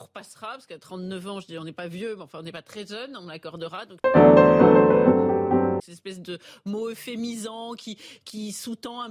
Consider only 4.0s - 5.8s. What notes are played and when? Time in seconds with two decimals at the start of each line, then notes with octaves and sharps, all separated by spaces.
4.04 C5
4.14 E2 D3 F#3 A3 D4 D5
4.37 C5
4.59 E2 D3 F#3 A3 D4 B4
4.75 C5
4.90 B4
5.06 G2 F#3 C4 A4
5.29 G4
5.51 G2 F#3 C4 G4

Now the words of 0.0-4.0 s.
repassera parce qu'à 39 ans, je dis on n'est pas vieux, mais enfin on n'est pas très jeune, on l'accordera. Donc